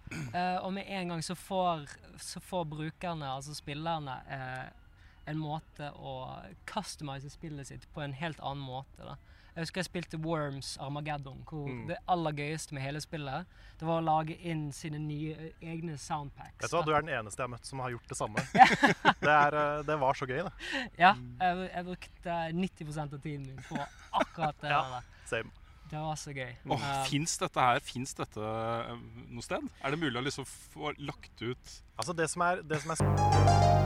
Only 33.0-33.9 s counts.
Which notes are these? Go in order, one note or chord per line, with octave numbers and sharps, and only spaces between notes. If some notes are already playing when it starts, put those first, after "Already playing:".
Already playing: G#1 G2 D3
G#5
G#1 G2 D3 G5
F5
D#5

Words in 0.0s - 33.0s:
Uh, og med en gang så får, så får brukerne, altså spillerne, eh, en måte å customize spillet sitt på en helt annen måte. da. Jeg husker jeg spilte Worms Armageddon, hvor Mm. det aller gøyeste med hele spillet det var å lage inn sine nye eh, egne soundpacks. Vet du hva. Du er den eneste jeg har møtt som har gjort det samme. det, er, eh, det var så gøy, det. Ja, jeg, jeg brukte 90% av tiden min på akkurat det Ja. der. Same. Det var så gøy. Åh, uh, Fins dette her Fins dette eh, noe sted? Er det mulig å liksom få lagt ut Altså Det som er, det som er